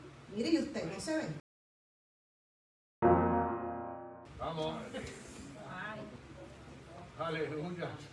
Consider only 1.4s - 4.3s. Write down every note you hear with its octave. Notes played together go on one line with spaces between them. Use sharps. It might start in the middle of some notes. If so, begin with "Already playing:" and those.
F2 A#2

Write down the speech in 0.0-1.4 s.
Mire, y usted no se ve.